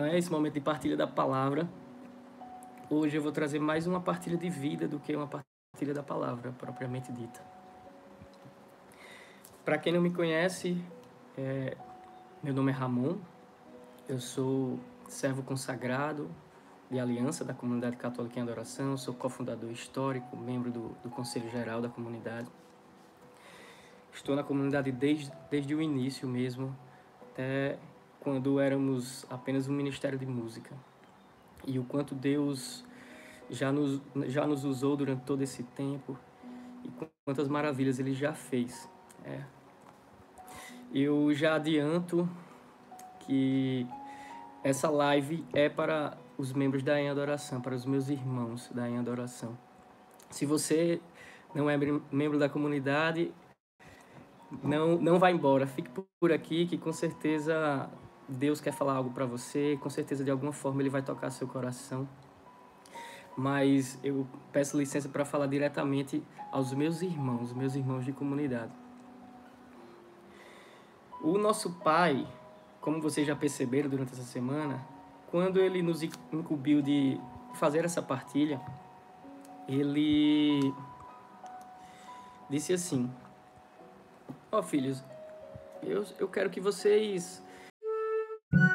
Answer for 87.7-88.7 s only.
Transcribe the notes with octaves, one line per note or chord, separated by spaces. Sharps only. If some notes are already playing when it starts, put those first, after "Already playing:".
A4
D3 F3 F#3 F#4 F#6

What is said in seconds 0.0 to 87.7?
né, esse momento de partilha da palavra, hoje eu vou trazer mais uma partilha de vida do que uma partilha da palavra propriamente dita. Para quem não me conhece, é, meu nome é Ramon, eu sou servo consagrado de aliança da comunidade católica em adoração, sou cofundador histórico, membro do, do Conselho Geral da comunidade. Estou na comunidade desde, desde o início mesmo, até quando éramos apenas um ministério de música. E o quanto Deus já nos, já nos usou durante todo esse tempo e quantas maravilhas Ele já fez. É, eu já adianto que essa live é para os membros da Em Adoração, para os meus irmãos da Em Adoração. Se você não é membro da comunidade, não, não vá embora, fique por aqui que com certeza Deus quer falar algo para você, com certeza de alguma forma ele vai tocar seu coração. Mas eu peço licença para falar diretamente aos meus irmãos, meus irmãos de comunidade. O nosso Pai, como vocês já perceberam durante essa semana, quando ele nos incumbiu de fazer essa partilha, ele disse assim: Ó oh, filhos, eu, eu quero que vocês